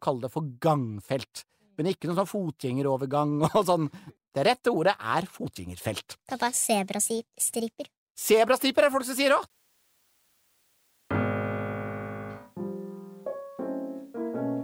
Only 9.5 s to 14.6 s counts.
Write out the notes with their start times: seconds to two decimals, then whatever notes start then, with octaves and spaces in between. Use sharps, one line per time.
11.11 G#1 B2
12.56 F3 G3
13.26 C#5
13.58 F#3 A3 C4 C#4 D#4 E4
14.14 A#3 E4
14.34 B2 A3 A#3 C#4